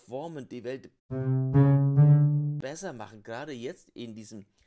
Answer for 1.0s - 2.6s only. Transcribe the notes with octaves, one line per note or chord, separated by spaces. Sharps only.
C3
C#3
D3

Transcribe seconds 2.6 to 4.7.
besser machen, gerade jetzt in diesem